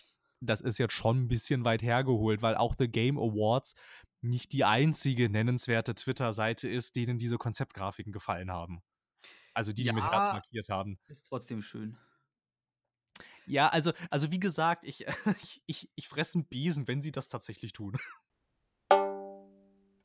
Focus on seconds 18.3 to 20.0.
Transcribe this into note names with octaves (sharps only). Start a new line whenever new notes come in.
G3 D4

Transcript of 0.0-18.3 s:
das ist jetzt schon ein bisschen weit hergeholt, weil auch The Game Awards nicht die einzige nennenswerte Twitter-Seite ist, denen diese Konzeptgrafiken gefallen haben. Also die, die ja, mit Herz markiert haben. Ist trotzdem schön. Ja, also, also wie gesagt, ich, ich, ich, ich fresse einen Besen, wenn sie das tatsächlich tun.